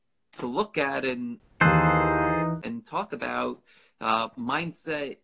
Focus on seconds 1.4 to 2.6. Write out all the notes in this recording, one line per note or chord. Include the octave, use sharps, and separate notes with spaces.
D#2 E3 D#4 G#4 A4 C5 F#6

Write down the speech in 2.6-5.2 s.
and talk about. Uh, mindset